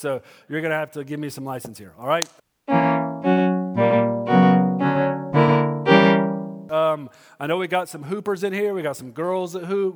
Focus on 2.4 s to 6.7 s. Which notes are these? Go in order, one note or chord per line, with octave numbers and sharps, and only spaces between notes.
E3 A#3 C#4
F#3 C#4 F#4
A#2 G3 A#3
C#3 F#3 B3 F#4 A#4
D3 F#3 C#4
D3 A#3 E4 A#4
E3 G3 C#4 G4 A#4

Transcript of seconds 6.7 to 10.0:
Um, I know we got some hoopers in here. We got some girls that hoop.